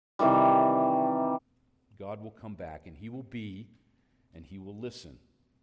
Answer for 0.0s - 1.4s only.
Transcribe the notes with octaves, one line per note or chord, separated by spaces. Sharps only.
C3 D#3 E3 G3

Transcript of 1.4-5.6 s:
God will come back and he will be and he will listen